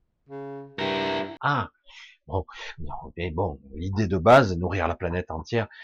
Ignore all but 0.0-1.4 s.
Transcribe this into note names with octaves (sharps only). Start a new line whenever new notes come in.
C#3
G2 E4 A#4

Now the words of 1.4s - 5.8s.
Ah, bon, non, mais bon, l'idée de base, nourrir la planète entière,